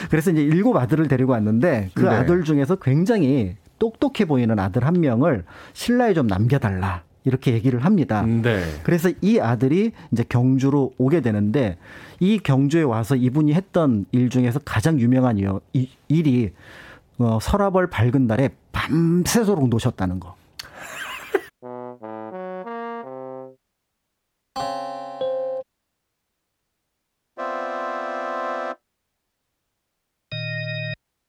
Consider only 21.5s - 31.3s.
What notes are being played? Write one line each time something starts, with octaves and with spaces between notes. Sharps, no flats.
B2
A2
F#3
A#3
C3
C#3 C4
C5
B3 C4 F4 C5 D5 E5
A#2 D#3 D#5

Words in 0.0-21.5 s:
그래서 이제 일곱 아들을 데리고 왔는데 그 네. 아들 중에서 굉장히 똑똑해 보이는 아들 한 명을 신라에 좀 남겨달라. 이렇게 얘기를 합니다. 네. 그래서 이 아들이 이제 경주로 오게 되는데 이 경주에 와서 이분이 했던 일 중에서 가장 유명한 일- 이- 일이 어, 서라벌 밝은 날에 밤새도록 노셨다는 거.